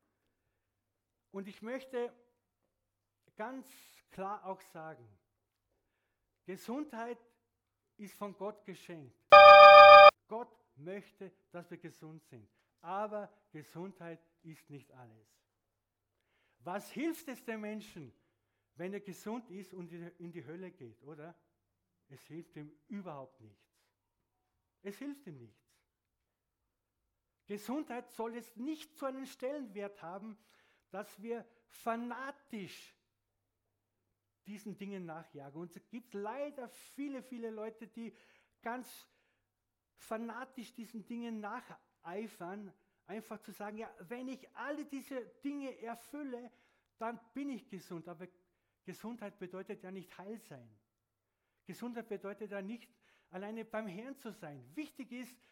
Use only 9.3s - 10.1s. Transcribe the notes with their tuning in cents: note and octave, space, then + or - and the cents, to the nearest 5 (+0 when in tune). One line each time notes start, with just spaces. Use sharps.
D5 +10 G5 +25 D#6 -40